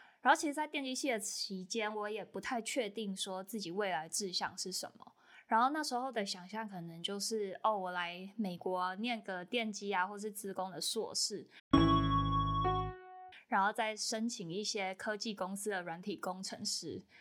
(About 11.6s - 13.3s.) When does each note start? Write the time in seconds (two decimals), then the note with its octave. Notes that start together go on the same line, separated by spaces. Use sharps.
11.73 G#1 E3 C#4 E4 C#6
12.64 F#4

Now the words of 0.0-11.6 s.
然后其实，在电机系的期间，我也不太确定说自己未来志向是什么。然后那时候的想象可能就是，哦，我来美国念个电机啊，或是资工的硕士，